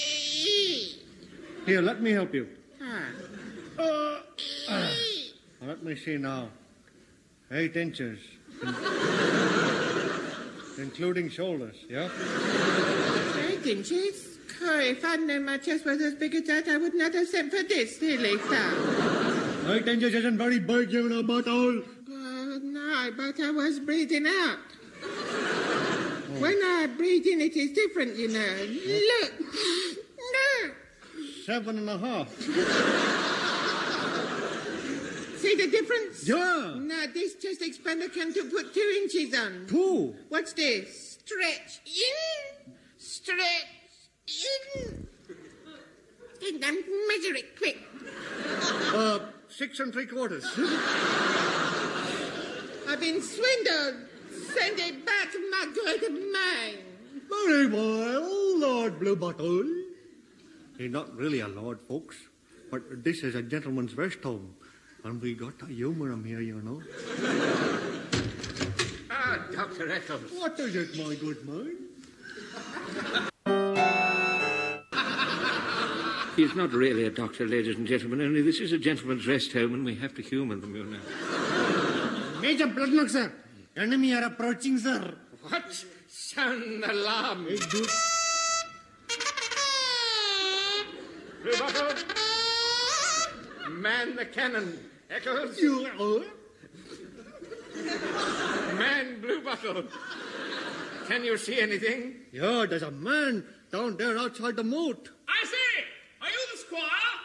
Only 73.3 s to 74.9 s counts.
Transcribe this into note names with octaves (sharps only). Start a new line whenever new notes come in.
G3 G4 D#5
B2 D3 F3 F#4 F5 F#5 E6
G#2 D3